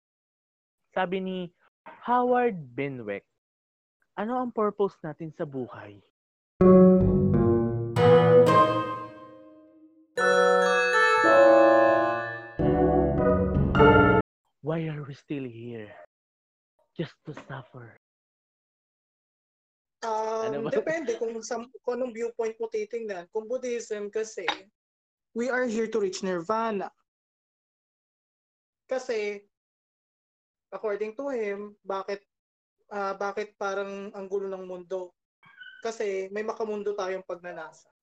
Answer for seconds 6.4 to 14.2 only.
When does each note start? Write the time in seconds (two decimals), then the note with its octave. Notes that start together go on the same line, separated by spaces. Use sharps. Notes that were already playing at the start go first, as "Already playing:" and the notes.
6.61 F#3
7.01 G1
7.34 A#2
7.96 A#2 E3 B3
8.46 D#4 C5
10.18 F#3 B4 E6 F#6 A6
10.62 D6 G#6
10.93 A4 A6
11.24 A#2 E4 C#5 E5
12.59 C#2 E3 D4 F#4
13.18 F#2 B4 D#5
13.30 D2
13.54 F#1 C#2
13.75 B1 G#2 D4 A4 F5 F6